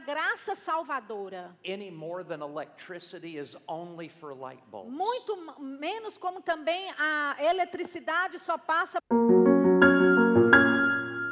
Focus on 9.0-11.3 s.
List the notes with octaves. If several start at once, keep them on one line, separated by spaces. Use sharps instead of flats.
A#3
F#3
C#4
F#3
C#4 F6 G#6
F#3
A#3
A#2
C#4 F6 G#6